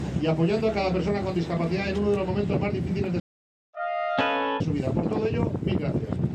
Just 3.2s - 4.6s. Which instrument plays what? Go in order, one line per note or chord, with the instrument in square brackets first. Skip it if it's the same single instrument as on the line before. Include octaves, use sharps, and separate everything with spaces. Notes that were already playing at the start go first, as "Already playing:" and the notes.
[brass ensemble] D#5 F5
[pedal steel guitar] C#4 A4 B4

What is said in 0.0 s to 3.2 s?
y apoyando a cada persona con discapacidad en uno de los momentos más difíciles de